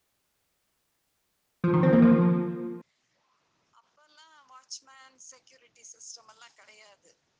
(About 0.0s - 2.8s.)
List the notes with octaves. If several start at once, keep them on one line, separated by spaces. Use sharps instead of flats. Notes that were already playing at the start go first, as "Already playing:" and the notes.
F3
D#3
C4
A#3
F3